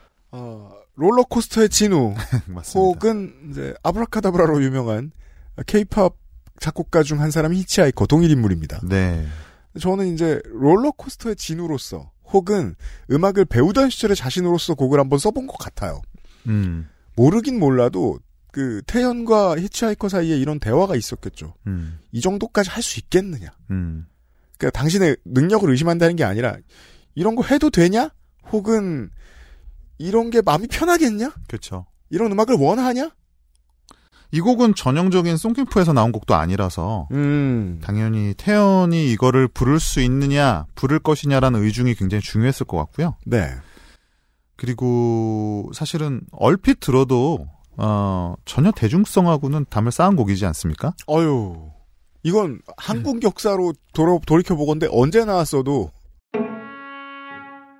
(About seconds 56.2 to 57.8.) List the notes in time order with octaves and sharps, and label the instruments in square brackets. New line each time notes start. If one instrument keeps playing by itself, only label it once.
[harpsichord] A3 [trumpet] C#4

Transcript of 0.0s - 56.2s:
어, 롤러코스터의 지누 맞습니다. 혹은 이제 아브라카다브라로 유명한 케이팝 작곡가 중 한 사람이 히치하이커 동일 인물입니다. 네. 저는 이제 롤러코스터의 지누로서 혹은 음악을 배우던 시절의 자신으로서 곡을 한번 써본 것 같아요. 음, 모르긴 몰라도 그 태연과 히치하이커 사이에 이런 대화가 있었겠죠. 음, 이 정도까지 할 수 있겠느냐. 음, 그러니까 당신의 능력을 의심한다는 게 아니라 이런 거 해도 되냐? 혹은 이런 게 마음이 편하겠냐? 그렇죠. 이런 음악을 원하냐? 이 곡은 전형적인 송킹프에서 나온 곡도 아니라서, 음. 당연히 태연이 이거를 부를 수 있느냐, 부를 것이냐라는 의중이 굉장히 중요했을 것 같고요. 네. 그리고 사실은 얼핏 들어도 어, 전혀 대중성하고는 담을 쌓은 곡이지 않습니까? 어유 이건 한국 역사로 돌아, 돌이켜보건데 언제 나왔어도